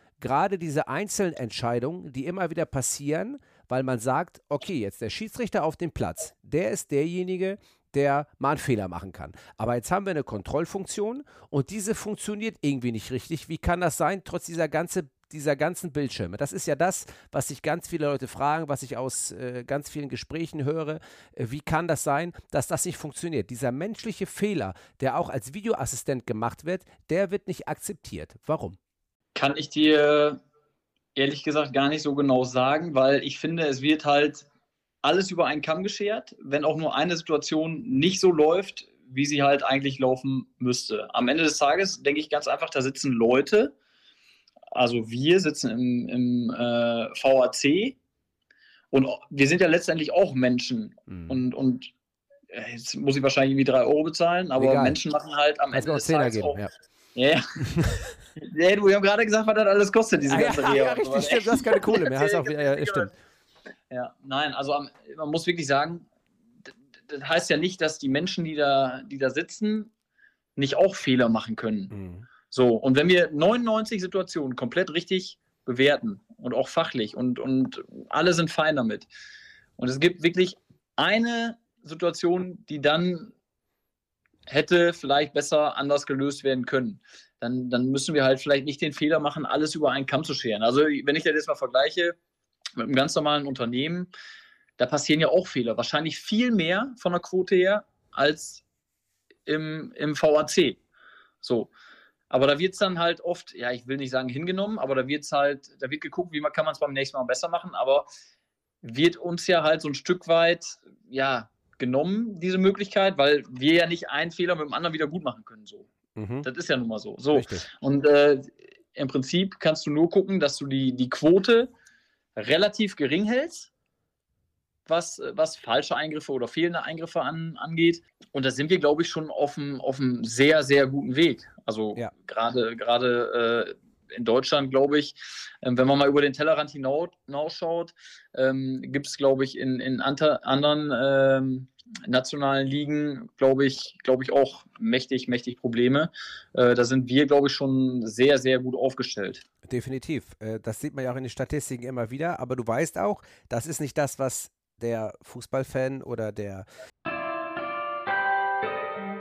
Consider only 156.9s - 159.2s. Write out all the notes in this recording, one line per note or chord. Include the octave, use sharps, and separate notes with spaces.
E4 F4 D5
F4 D5
G4 C5 G5 B5 G6
A4 A#4 D5 D#5 D#6
G3